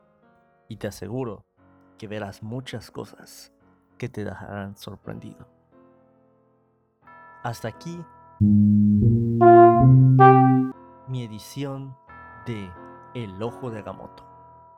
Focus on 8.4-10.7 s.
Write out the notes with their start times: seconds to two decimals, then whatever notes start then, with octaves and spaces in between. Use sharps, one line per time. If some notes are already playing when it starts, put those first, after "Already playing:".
Already playing: G#2
9.02 A#2
9.41 F4
9.80 C3
10.20 G4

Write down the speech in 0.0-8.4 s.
y te aseguro que verás muchas cosas que te dejarán sorprendido. Hasta aquí